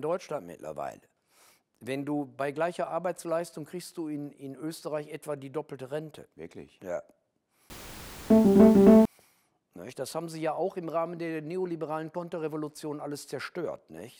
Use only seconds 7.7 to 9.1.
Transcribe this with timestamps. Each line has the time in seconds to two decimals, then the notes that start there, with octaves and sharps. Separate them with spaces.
8.30 A3
8.44 G3
8.55 G3
8.60 A3
8.75 G3
8.86 A3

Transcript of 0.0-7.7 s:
Deutschland mittlerweile. Wenn du bei gleicher Arbeitsleistung kriegst du in, in Österreich etwa die doppelte Rente. Wirklich? Ja.